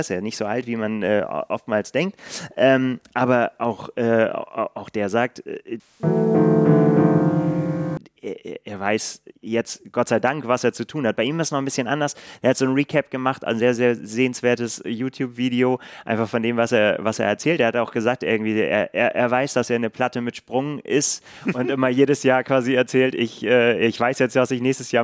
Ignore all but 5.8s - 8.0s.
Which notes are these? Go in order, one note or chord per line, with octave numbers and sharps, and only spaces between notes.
E3 F#3 A3
D#3 F3
D3 E3
D#3 F3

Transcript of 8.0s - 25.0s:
er, er, weiß jetzt, Gott sei Dank, was er zu tun hat. Bei ihm ist es noch ein bisschen anders. Er hat so ein Recap gemacht, ein sehr, sehr sehenswertes YouTube-Video, einfach von dem, was er, was er erzählt. Er hat auch gesagt, irgendwie, er, er, er weiß, dass er eine Platte mit Sprung ist und immer jedes Jahr quasi erzählt, ich, äh, ich weiß jetzt, was ich nächstes Jahr